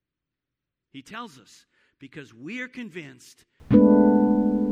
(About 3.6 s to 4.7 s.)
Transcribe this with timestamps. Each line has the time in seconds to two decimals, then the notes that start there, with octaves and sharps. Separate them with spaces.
3.71 G#3 A3 B3 D4 B4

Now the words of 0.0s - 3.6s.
He tells us because we are convinced